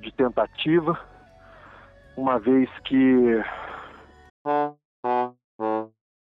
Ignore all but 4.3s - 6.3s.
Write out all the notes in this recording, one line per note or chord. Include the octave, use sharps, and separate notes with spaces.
D3
B2
A2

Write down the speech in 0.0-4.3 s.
de tentativa, uma vez que